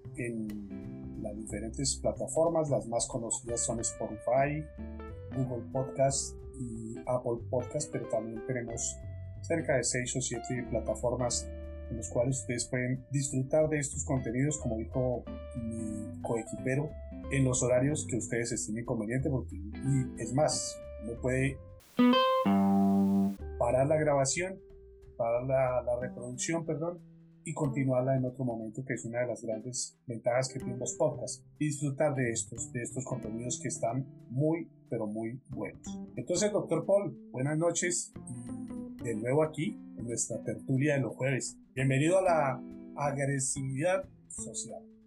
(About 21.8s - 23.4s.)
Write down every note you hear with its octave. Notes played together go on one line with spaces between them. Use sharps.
B3
C5
G2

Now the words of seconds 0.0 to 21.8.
en las diferentes plataformas, las más conocidas son Spotify, Google Podcast y Apple Podcast, pero también tenemos cerca de 6 o 7 plataformas en las cuales ustedes pueden disfrutar de estos contenidos, como dijo mi coequipero, en los horarios que ustedes estimen conveniente, porque, y es más, uno puede